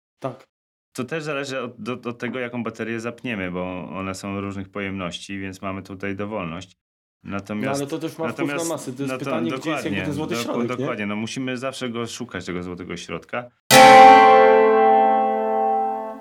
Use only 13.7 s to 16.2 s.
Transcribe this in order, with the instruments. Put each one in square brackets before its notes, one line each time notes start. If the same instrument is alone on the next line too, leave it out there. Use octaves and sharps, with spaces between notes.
[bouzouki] A3 C4 C#4 G5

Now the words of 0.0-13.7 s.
Tak. To też zależy od, do, od tego, jaką baterię zapniemy, bo one są różnych pojemności, więc mamy tutaj dowolność. No, Natomiast, ale to też ma wpływ na masy. To jest no pytanie, gdzie jest jakby ten złoty dok- środek, nie? Dokładnie, no musimy zawsze go szukać, tego złotego środka.